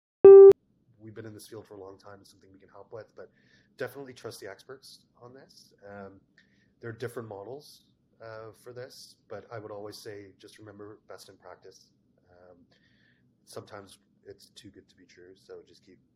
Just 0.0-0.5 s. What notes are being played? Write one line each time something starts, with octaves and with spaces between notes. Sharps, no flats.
G4